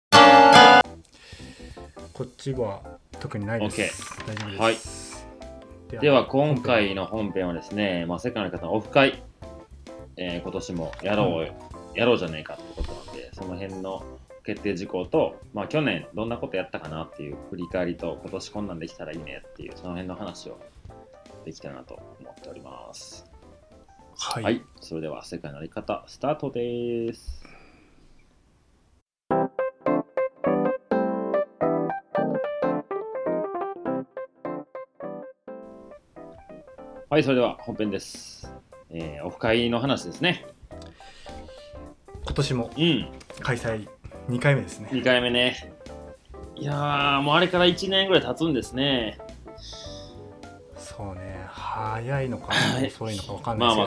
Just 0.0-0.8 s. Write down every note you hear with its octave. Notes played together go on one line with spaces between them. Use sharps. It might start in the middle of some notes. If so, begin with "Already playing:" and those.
A#3 C#4 D4 A5
B3 F5 G#5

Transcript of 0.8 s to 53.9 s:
こっちは特にないです。大丈夫です。はい。では、今回の本編はですね、まあ、世界の方のオフ会、えー今年もやろう、やろうじゃねえかってことなんで、その辺の決定事項と、まあ、去年どんなことやったかなっていう振り返りと、今年こんなんできたらいいねっていう、その辺の話をできたらなと思っております。はい、はい、それでは世界のあり方、スタートです。はい、それでは本編です。えーオフ会の話ですね。今年もうん、開催 2回目ですね。2回目ね。いやー、もうあれから1年ぐらい経つんですね。そうね、早いのかはい遅いのか分かんないまあまあ。